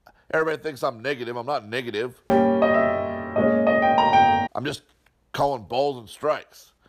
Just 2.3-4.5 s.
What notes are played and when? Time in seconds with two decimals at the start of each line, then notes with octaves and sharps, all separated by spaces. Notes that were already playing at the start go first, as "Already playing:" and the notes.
Already playing: A#2 G3 C#4 G5
2.62 D#5
2.74 E5
3.36 A#2 G#3 C#4 D#5
3.67 D#5
3.82 G5
3.98 A#5
4.13 G5